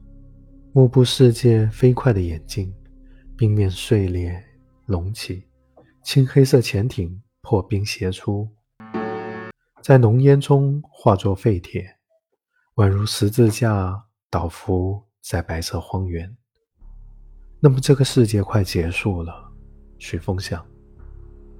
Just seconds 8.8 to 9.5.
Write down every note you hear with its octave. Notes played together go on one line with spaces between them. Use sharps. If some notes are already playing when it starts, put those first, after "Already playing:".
Already playing: A2 A3
A2 F#3 A3